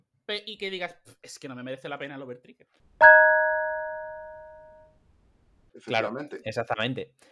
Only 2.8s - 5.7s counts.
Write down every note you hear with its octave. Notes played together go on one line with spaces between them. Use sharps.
D#5 A#5 F#6 G#6